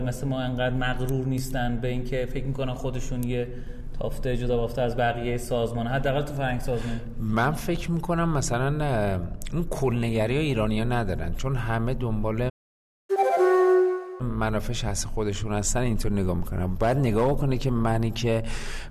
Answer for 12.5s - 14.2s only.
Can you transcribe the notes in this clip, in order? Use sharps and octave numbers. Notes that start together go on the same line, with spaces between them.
G4
G5
C5
F5
F#4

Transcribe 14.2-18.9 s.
منافع شخص خودشون هستن اینطور نگاه می‌کنن باید نگاه کنه که منی که